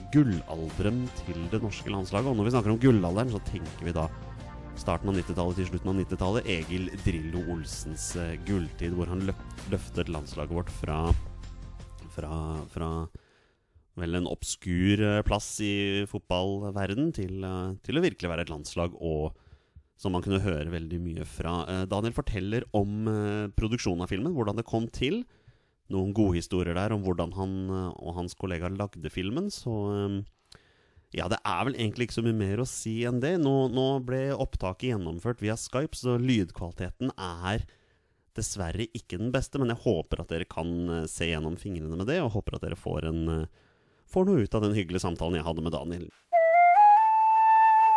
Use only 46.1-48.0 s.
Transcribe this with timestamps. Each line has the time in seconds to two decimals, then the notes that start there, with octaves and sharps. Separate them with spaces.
46.33 F5
46.37 E5
46.54 F5
46.75 G#5
46.97 A5